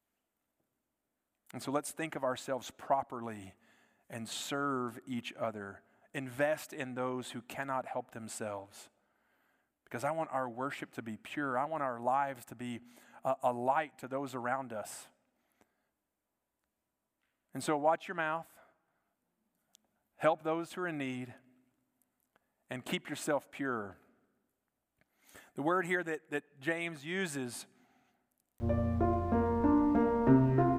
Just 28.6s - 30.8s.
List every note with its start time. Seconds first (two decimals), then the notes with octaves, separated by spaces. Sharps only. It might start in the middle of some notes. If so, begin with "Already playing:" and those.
Already playing: F2 A#2
28.69 D5
29.01 F4
29.32 A#3
29.64 D4
29.95 A#3
30.27 C3
30.58 F4